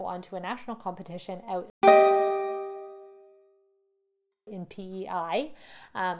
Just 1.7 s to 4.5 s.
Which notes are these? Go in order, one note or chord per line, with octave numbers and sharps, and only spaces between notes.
G4 D#5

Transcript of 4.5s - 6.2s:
in PEI. Um,